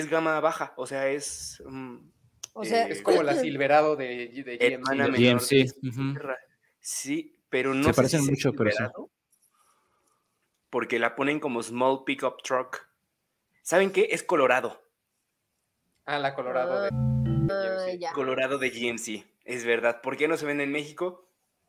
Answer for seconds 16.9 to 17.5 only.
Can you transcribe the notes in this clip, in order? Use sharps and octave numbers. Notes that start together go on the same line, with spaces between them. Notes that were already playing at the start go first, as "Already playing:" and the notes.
Already playing: D2 C3 A3
D3 G3 E4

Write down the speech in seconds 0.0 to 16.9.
es gama baja, o sea, es... Mm, o sea, es como la Silverado de, de GMC. Sí, pero no Se parecen mucho, pero sí. Porque la ponen como small pickup truck. ¿Saben qué? Es Colorado. Ah, la Colorado de